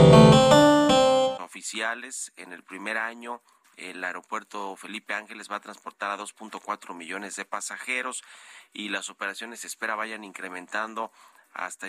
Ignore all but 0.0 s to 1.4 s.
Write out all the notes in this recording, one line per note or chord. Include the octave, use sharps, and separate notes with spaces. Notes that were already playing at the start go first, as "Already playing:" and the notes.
Already playing: D2 C3 E3
A3
C4
D4
C4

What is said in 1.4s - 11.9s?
oficiales, en el primer año el aeropuerto Felipe Ángeles va a transportar a 2.4 millones de pasajeros y las operaciones se espera vayan incrementando hasta